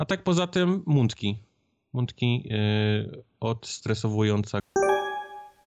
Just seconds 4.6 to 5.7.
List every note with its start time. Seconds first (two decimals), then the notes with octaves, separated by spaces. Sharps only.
4.76 G4
4.83 D5
4.89 G#5